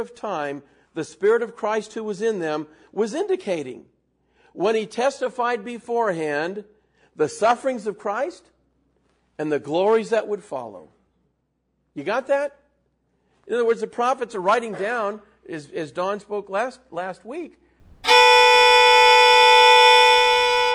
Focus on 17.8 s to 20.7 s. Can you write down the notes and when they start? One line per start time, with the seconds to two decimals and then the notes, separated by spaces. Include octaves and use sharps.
18.04 A4 B4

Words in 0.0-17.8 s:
of time the Spirit of Christ who was in them was indicating when he testified beforehand the sufferings of Christ and the glories that would follow. You got that? In other words, the prophets are writing down, as, as Don spoke last, last week,